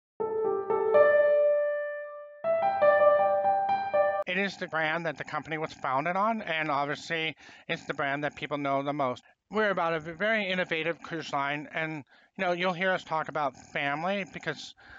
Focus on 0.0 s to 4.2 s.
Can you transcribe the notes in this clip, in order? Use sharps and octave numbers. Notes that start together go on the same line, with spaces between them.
A4
G4
A4
D5
E5
G5
D5
D5
G5
G5
G5
D5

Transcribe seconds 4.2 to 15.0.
It is the brand that the company was founded on, and obviously, it's the brand that people know the most. We're about a very innovative cruise line, and you know, you'll hear us talk about family because